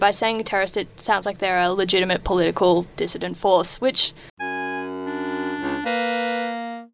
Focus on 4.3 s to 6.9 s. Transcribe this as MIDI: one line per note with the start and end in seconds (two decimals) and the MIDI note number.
4.40 5.55 42
4.40 4.85 80
5.07 5.85 62
5.61 5.76 37
5.86 6.83 58
5.86 6.52 71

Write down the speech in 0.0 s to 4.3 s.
By saying terrorist, it sounds like they're a legitimate political dissident force, which